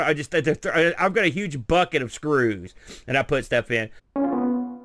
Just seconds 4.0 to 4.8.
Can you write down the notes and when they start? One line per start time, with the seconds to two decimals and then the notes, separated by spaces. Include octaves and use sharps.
4.16 C#4
4.24 F4
4.33 B3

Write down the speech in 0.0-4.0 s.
don't, I just I've got a huge bucket of screws and I put stuff in.